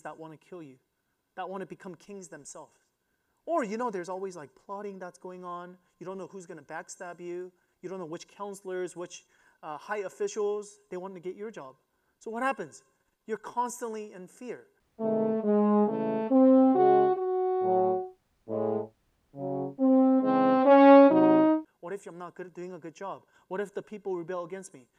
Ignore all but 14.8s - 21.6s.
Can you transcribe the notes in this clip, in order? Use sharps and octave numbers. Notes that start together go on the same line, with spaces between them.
C3 D#3 G#3 A3
G#3
C#3 E3 G#3 A3
C4
C#3 G#3 F#4
F#4
A2 F#3
A2 G#3
C#3 F#3
C4
C#3 E3 G#3 C4
C#4
C3 F#3 D#4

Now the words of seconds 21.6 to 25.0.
What if I'm not good doing a good job? What if the people rebel against me?